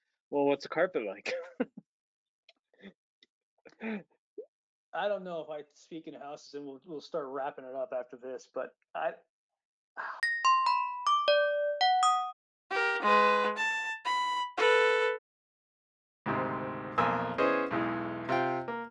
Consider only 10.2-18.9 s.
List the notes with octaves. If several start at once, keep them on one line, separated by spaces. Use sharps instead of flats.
A#6
C6
B5
D6
D5
F#5
D#6
G4 A#4
G#3 B4
A5
B5
A4 B4
D2 G#2 C3 D#3
B1 F2 A#3 G#5 C6 E6
E3 B3 C#4 G#4 C5 D#5
B1 E2 E3 G#3
C3 F4 G5
A#3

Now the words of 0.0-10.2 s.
well, what's the carpet like? I don't know if I speak in houses, and we'll we'll start wrapping it up after this. But I,